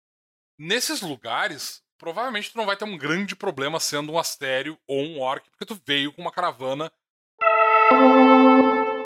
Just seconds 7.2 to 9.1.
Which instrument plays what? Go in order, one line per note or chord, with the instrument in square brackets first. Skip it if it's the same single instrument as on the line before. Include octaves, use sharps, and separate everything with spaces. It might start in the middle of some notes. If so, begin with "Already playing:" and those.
[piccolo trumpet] A4 [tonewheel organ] E5
[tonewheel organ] C4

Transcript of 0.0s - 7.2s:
nesses lugares, provavelmente tu não vai ter um grande problema sendo um astério ou um orc, porque tu veio com uma caravana